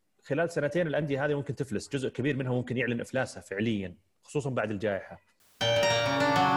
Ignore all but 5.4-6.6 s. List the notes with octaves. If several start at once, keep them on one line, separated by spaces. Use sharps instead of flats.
A#2 G5
A#2
A#5
A#3
C#3
D4
F#3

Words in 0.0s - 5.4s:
خلال سنتين الأندية هذه ممكن تفلس. جزء كبير منها ممكن يعلن إفلاسها فعليا خصوصا بعد الجائحة.